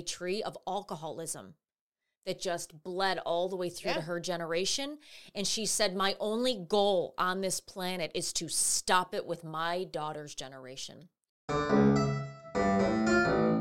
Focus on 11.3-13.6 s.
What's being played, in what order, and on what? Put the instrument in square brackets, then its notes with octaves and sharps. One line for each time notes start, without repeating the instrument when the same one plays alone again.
[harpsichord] D3
C#2
E5
G2
A2
F4
A1